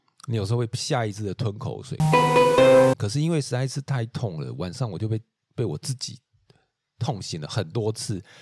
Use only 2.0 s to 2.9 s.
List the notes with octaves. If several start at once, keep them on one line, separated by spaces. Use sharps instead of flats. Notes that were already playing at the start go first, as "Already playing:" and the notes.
Already playing: D#3
B3 B4
B4
C3 C5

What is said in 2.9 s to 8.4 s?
可是因为实在是太痛了，晚上我就被被我自己痛醒了很多次，